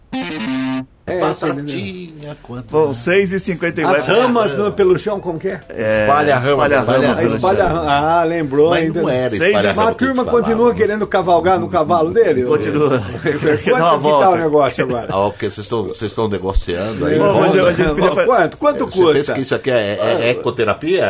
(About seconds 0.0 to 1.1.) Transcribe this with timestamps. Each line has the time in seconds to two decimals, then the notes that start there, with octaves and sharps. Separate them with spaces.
0.13 C4
0.22 F3
0.30 D#3
0.39 A2
0.47 C3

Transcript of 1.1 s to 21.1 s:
É, Batatinha, quando... Bom, 6 e 51 As ramas pelo chão, como que é? Espalha a rama. Espalha a rama. Ah, lembrou ainda. não era espalha Mas a rama que turma falava. continua querendo cavalgar no cavalo dele? Continua. Quanto uma que tá o negócio agora? Ah, ok, vocês estão, vocês estão negociando aí. Bom, hoje- hoje a Quanto? Quanto Você pensa custa? que isso aqui é, é- é ecoterapia?